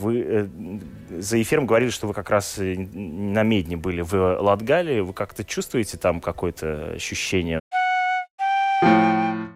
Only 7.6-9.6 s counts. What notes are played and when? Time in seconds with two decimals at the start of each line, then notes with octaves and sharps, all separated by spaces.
7.73 F#5
8.40 G5
8.82 A2 F3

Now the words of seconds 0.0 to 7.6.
вы э, за эфиром говорили, что вы как раз на Медне были в Латгалии. Вы как-то чувствуете там какое-то ощущение